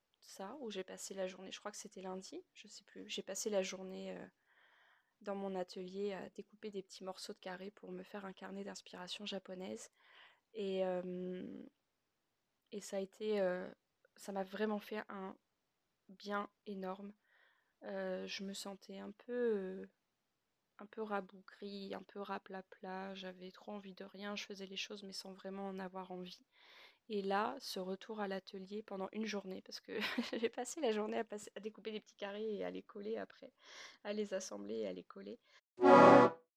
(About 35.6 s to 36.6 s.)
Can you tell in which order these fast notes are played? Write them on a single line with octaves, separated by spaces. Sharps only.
B2 C#4 B3 G3 E3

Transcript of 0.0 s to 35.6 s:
ça, où j'ai passé la journée. Je crois que c'était lundi, je sais plus. J'ai passé la journée dans mon atelier à découper des petits morceaux de carré pour me faire un carnet d'inspiration japonaise. Et, ça a été. ça m'a vraiment fait un bien énorme. je me sentais un peu un peu rabougrie, un peu raplapla, j'avais trop envie de rien, je faisais les choses mais sans vraiment en avoir envie. Et là, ce retour à l'atelier pendant une journée, parce que j'ai passé la journée à, découper des petits carrés et à les coller après, à les assembler et à les coller.